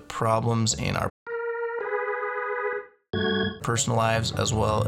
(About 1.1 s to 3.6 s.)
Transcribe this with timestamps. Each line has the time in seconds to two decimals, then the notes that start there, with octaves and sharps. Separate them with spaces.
1.27 A#4
1.81 G#4 B4
3.13 G2 A3 F#4 G#6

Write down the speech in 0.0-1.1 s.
problems in our